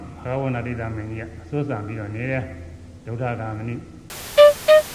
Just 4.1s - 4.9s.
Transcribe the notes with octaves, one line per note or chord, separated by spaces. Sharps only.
D5
D#5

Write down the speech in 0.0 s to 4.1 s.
ဘဂဝနာတိတမင်းကြီးကအစိုးစံပြီးတော့နေတဲ့ဒုဋ္ဌဂာမဏိ